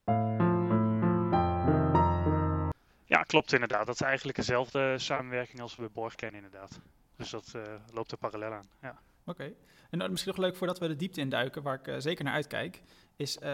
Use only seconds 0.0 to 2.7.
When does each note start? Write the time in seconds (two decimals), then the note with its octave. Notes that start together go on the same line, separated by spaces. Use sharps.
0.08 A2 F5
0.40 F3
0.70 A2
1.02 F3
1.32 F2 G5
1.63 C3 D#3
1.94 F2 A#5
2.26 D#3